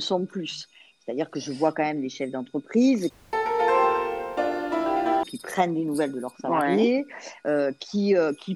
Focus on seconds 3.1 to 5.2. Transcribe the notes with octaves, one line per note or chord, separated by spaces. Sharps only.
A4
A#4
F4 A4
C5
G4 A#4
D4 F4
E4
G4
F4
E4 G4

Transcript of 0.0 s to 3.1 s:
sont plus. C'est-à-dire que je vois quand même des chefs d'entreprise